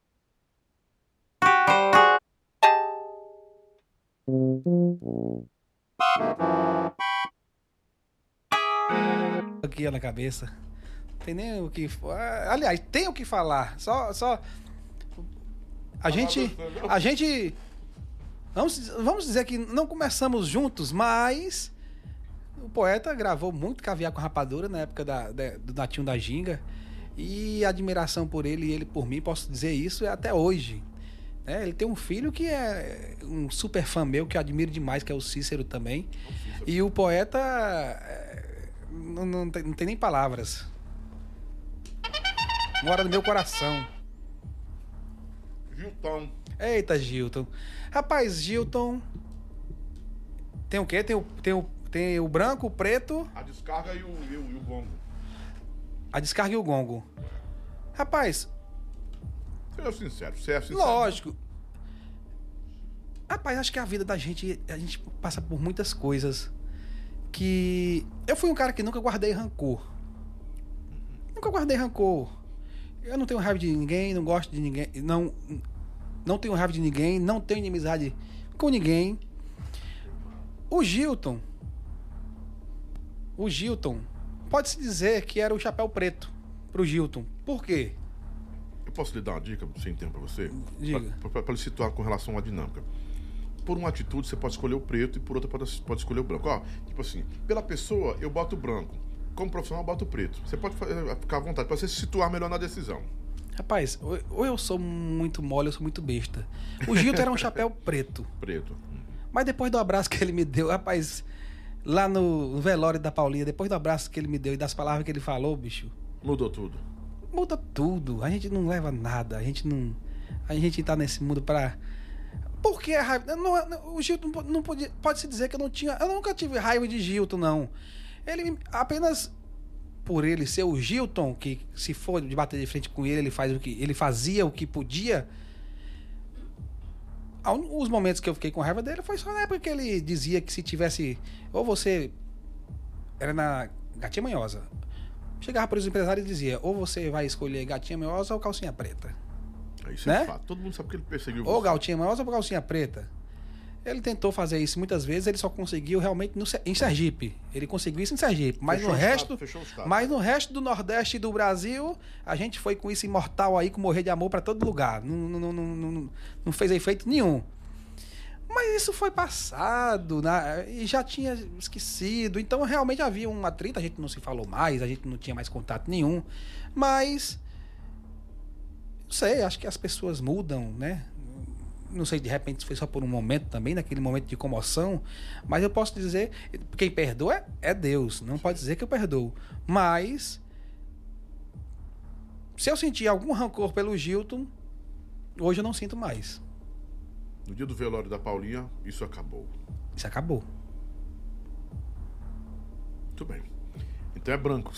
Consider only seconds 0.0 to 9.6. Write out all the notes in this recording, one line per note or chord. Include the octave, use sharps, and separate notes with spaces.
F#4 G4
G3 C5
F#4 G#4
G4 G#4 D#5 A5
C3
F3
A#1
F5 F#5 C6 C#6 D#6 E6
G2 B2 D#3 A3 A#3
F#2 E3 F3
G5 B5 C#6
G#4 E5 D6 D#6
F3 G#3 A#3 F#5